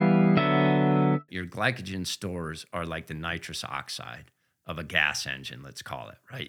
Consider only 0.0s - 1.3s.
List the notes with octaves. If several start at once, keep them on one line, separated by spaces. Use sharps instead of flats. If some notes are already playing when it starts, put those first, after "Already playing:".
Already playing: E3 G3 B3 F5
D3 F#3 B3 E5